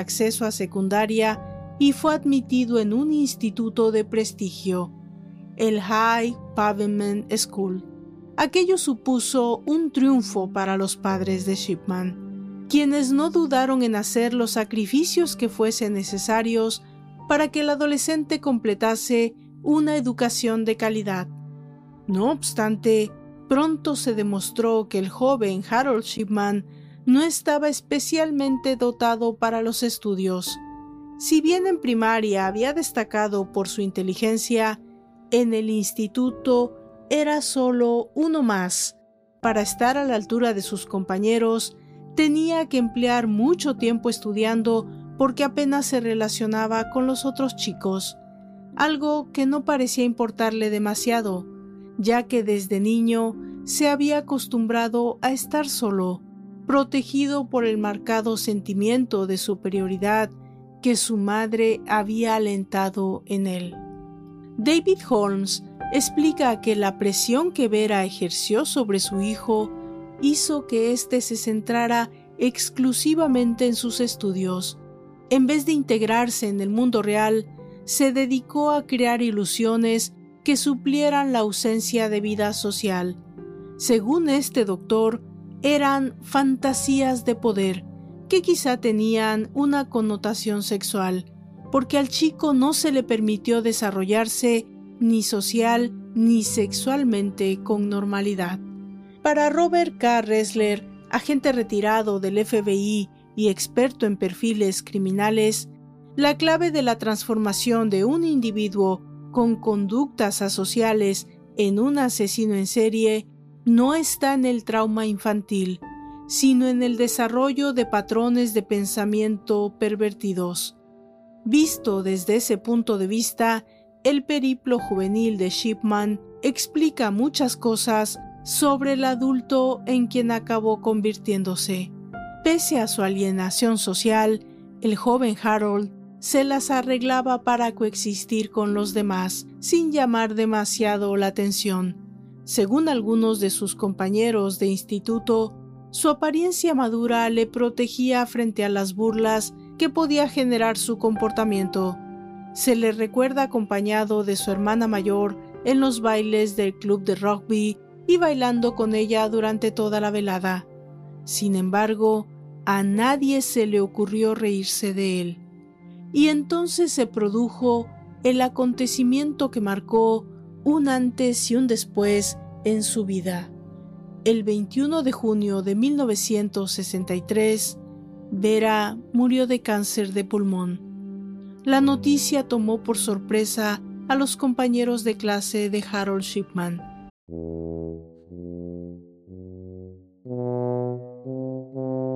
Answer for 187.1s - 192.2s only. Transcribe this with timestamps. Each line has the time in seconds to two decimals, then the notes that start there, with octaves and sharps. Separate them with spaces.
187.30 E2
188.29 F2
189.28 F#2
190.26 B2
191.25 C3
191.75 C3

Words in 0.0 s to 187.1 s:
acceso a secundaria y fue admitido en un instituto de prestigio, el High Pavement School. Aquello supuso un triunfo para los padres de Shipman, quienes no dudaron en hacer los sacrificios que fuesen necesarios para que el adolescente completase una educación de calidad. No obstante, pronto se demostró que el joven Harold Shipman no estaba especialmente dotado para los estudios. Si bien en primaria había destacado por su inteligencia, en el instituto era solo uno más. Para estar a la altura de sus compañeros, tenía que emplear mucho tiempo estudiando porque apenas se relacionaba con los otros chicos algo que no parecía importarle demasiado, ya que desde niño se había acostumbrado a estar solo, protegido por el marcado sentimiento de superioridad que su madre había alentado en él. David Holmes explica que la presión que Vera ejerció sobre su hijo hizo que éste se centrara exclusivamente en sus estudios. En vez de integrarse en el mundo real, se dedicó a crear ilusiones que suplieran la ausencia de vida social. Según este doctor, eran fantasías de poder que quizá tenían una connotación sexual, porque al chico no se le permitió desarrollarse ni social ni sexualmente con normalidad. Para Robert K. Ressler, agente retirado del FBI y experto en perfiles criminales, la clave de la transformación de un individuo con conductas asociales en un asesino en serie no está en el trauma infantil, sino en el desarrollo de patrones de pensamiento pervertidos. Visto desde ese punto de vista, el periplo juvenil de Shipman explica muchas cosas sobre el adulto en quien acabó convirtiéndose. Pese a su alienación social, el joven Harold se las arreglaba para coexistir con los demás sin llamar demasiado la atención. Según algunos de sus compañeros de instituto, su apariencia madura le protegía frente a las burlas que podía generar su comportamiento. Se le recuerda acompañado de su hermana mayor en los bailes del club de rugby y bailando con ella durante toda la velada. Sin embargo, a nadie se le ocurrió reírse de él. Y entonces se produjo el acontecimiento que marcó un antes y un después en su vida. El 21 de junio de 1963, Vera murió de cáncer de pulmón. La noticia tomó por sorpresa a los compañeros de clase de Harold Shipman,